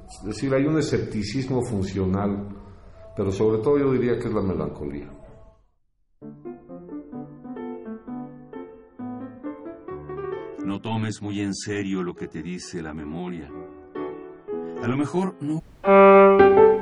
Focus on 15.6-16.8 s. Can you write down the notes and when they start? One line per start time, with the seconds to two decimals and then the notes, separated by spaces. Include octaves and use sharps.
15.86 G3
16.39 G4
16.57 A4